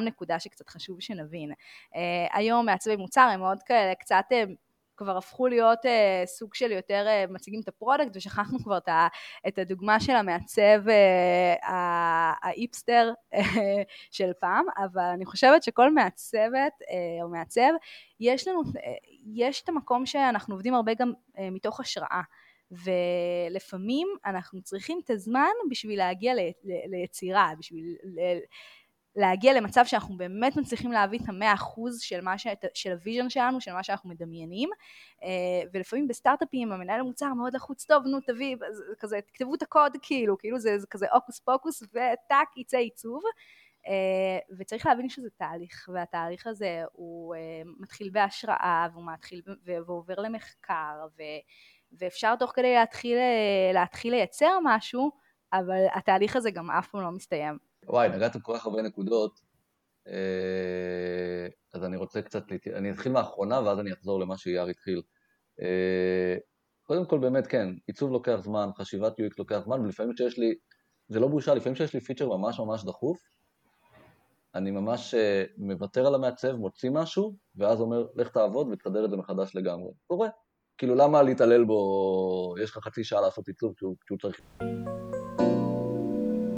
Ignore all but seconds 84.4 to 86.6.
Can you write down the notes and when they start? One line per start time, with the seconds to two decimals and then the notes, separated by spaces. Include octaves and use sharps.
84.60 A2 F#3 A#3 F5
84.86 C#5
85.13 C5
85.38 B2 F#3 A3 D4 F4 B4